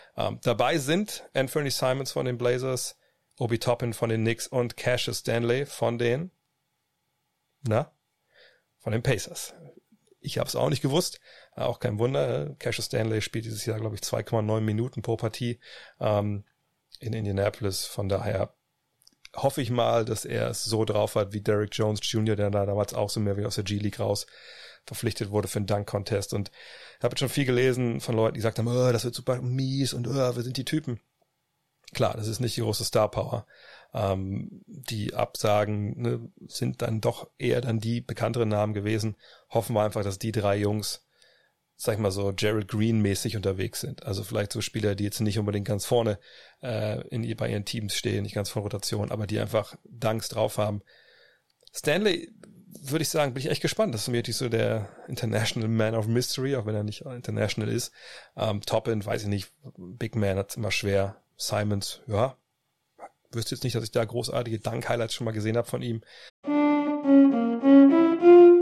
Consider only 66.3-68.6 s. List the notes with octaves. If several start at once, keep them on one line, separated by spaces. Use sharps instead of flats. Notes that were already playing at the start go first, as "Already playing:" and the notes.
D4
C#4
A#3
C#4
E4
F4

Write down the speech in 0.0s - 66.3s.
Ähm, dabei sind Anthony Simons von den Blazers, Obi Toppin von den Knicks und Cassius Stanley von den Na? Von den Pacers. Ich habe es auch nicht gewusst. Auch kein Wunder. Cassius Stanley spielt dieses Jahr, glaube ich, 2,9 Minuten pro Partie ähm, in Indianapolis. Von daher hoffe ich mal, dass er es so drauf hat wie Derek Jones Jr., der da damals auch so mehr wie aus der G-League raus verpflichtet wurde für einen Dunk-Contest. Und ich habe jetzt schon viel gelesen von Leuten, die gesagt haben, oh, das wird super mies und oh, wir sind die Typen. Klar, das ist nicht die große Star Power. Ähm, die Absagen ne, sind dann doch eher dann die bekannteren Namen gewesen. Hoffen wir einfach, dass die drei Jungs sag ich mal so, Jared Green-mäßig unterwegs sind. Also vielleicht so Spieler, die jetzt nicht unbedingt ganz vorne äh, in, bei ihren Teams stehen, nicht ganz von Rotation, aber die einfach Danks drauf haben. Stanley, würde ich sagen, bin ich echt gespannt. Das ist mir so der International Man of Mystery, auch wenn er nicht international ist. Ähm, Top End, weiß ich nicht, Big Man hat immer schwer. Simons, ja, wüsste jetzt nicht, dass ich da großartige Dank-Highlights schon mal gesehen habe von ihm